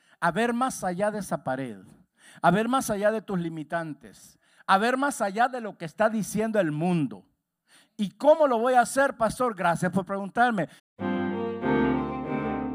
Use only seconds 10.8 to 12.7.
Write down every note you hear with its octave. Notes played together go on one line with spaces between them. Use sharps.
G2 F3 C4
A#3
D2 C3 F3 A#3
C4
D2 C3 D#3 C4